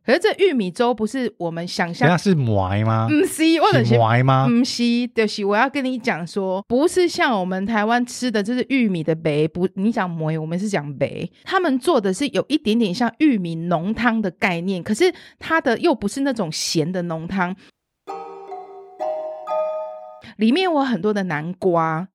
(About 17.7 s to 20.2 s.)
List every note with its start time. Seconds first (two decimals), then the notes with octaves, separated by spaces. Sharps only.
18.07 G4 A4 A#4 G5 A#5 C#6
18.48 G4 F#5
18.99 F4 D#5 F#5 G5 A#5 C6
19.47 D#5 F#5 A5 D#6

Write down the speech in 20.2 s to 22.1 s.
里面有很多的南瓜。